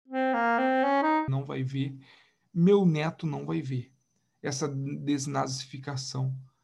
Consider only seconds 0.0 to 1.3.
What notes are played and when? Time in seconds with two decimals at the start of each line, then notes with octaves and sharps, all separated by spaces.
0.08 C4
0.34 A#3
0.58 C4
0.84 C#4
1.03 D#4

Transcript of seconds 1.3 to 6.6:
não vai ver, meu neto não vai ver essa desnazificação,